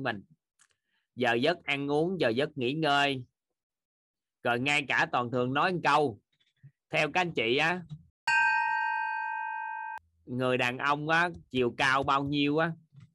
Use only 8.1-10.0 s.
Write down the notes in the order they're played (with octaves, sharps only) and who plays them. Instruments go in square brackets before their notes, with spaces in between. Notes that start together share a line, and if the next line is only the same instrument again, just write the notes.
[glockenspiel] A5 A#5 G6 A#6 D#7 F7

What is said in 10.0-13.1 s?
người đàn ông á, chiều cao bao nhiêu á